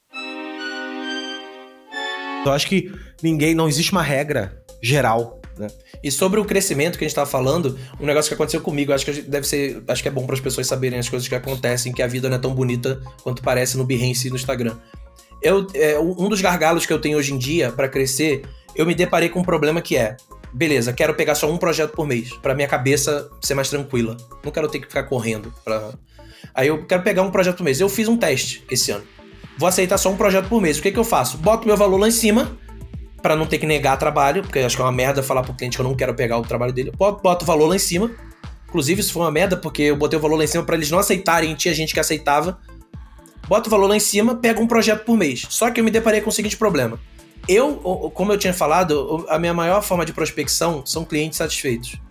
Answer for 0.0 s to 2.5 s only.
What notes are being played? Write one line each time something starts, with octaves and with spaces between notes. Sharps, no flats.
C4 D#4 G4 E6
F#6
G6
C#4 F#4 A4 A6